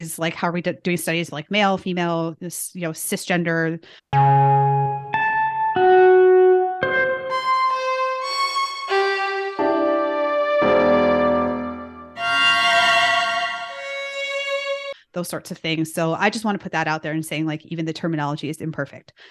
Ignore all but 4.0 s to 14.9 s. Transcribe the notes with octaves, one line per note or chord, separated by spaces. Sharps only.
C#3 G#5
A5
F#4
C5
C6
C5
C#6
G4
D4 E4 G4 D5
E1 D#4 C5
F5 A#5 B5 C#6 F6 G6
C#5